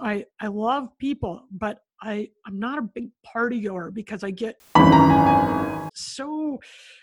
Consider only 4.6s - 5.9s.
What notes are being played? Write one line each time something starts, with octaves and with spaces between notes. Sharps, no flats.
G#1 F#2 E3 B5
A#5
G#5
G#5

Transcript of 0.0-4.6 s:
I, I love people, but I, I'm not a big party goer because I get